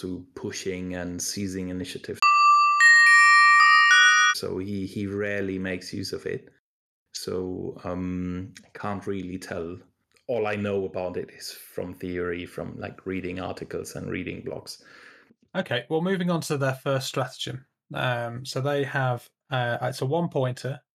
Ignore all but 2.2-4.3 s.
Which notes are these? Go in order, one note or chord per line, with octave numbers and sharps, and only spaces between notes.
D6
A#6
D7
D#6
F#6